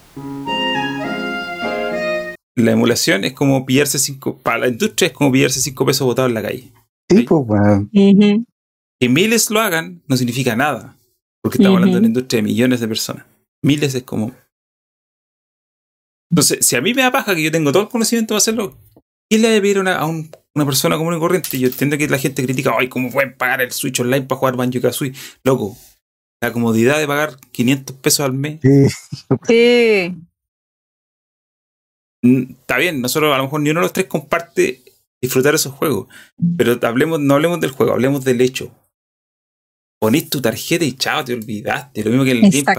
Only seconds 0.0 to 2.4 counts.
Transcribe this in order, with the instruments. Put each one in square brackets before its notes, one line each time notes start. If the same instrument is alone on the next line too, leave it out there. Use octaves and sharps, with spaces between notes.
[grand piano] C#3
[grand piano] F3 G#3 C4 [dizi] A#5
[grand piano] C#3 [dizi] G#5
[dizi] D#5
[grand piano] F3 G#3 C4 [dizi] F5
[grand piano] F3
A#3 D#4 G#4 C5
[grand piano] F3 [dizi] D#5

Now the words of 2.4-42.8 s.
la emulación es como pillarse cinco, para la industria es como pillarse cinco pesos botados en la calle. Sí, Sí. pues, weón. Ujú. Que miles lo hagan no significa nada, porque estamos hablando de una industria de millones de personas. Miles es como... Entonces, si a mí me da paja que yo tengo todo el conocimiento para hacerlo, ¿quién le debe pedir a una, a un- una persona común y corriente? Yo entiendo que la gente critica, ay, ¿cómo pueden pagar el Switch Online para jugar Banjo Kazooie? Loco, la comodidad de pagar 500 pesos al mes Sí, Sí. Está bien, nosotros a lo mejor ni uno de los tres comparte disfrutar esos juegos, pero hablemos, no hablemos del juego, hablemos del hecho. Ponís tu tarjeta y chao, te olvidaste. Lo mismo que en el Game Exacto.